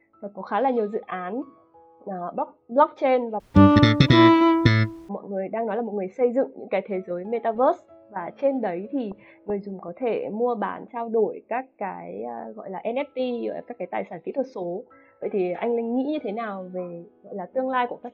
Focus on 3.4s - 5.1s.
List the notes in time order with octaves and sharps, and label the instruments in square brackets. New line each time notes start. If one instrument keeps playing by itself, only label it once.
[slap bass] G2 [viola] D4
[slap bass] G2
A2
C3
[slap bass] A#2 [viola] E4
[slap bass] A2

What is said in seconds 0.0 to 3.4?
và có khá là nhiều dự án uh, blockchain và